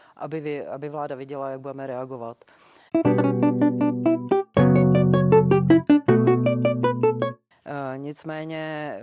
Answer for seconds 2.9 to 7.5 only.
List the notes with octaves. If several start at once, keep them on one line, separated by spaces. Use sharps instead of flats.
E4
B2 G3 B3 D4
D4
C#4
D4
D4
D4
E4
G4
F#2 C#3 F#3 B3 C#5
C#5
D5
C#5
A4
G4
E4
D4
B2 A3 F#4
F#4
D5
D5
B4
A4
C#5